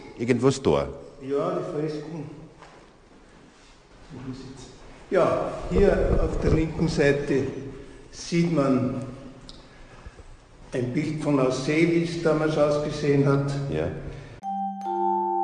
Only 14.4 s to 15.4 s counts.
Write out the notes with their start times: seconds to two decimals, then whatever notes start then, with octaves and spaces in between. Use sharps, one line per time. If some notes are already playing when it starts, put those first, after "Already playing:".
14.42 G3 G5
14.81 G5
14.85 F4 A5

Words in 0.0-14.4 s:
irgendwas dar. Ja, die Fresken. Ja, hier auf der linken Seite sieht man ein Bild von Aussee, wie es damals ausgesehen hat. Ja.